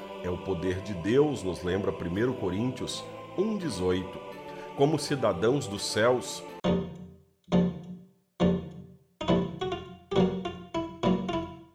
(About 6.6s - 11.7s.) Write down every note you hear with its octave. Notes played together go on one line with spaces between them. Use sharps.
D#2 D3 F3 D#4
D#2 D3 F3
D#2 D3 F3
D#4
D#2 D3 F3 E4
F#4
F4
G4
A#2 F#3 A#3 F#4
F4
E4
A#2 F#3 A#3 E4
F4
E4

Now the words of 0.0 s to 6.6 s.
é o poder de Deus, nos lembra 1 Coríntios 1,18. Como cidadãos dos céus,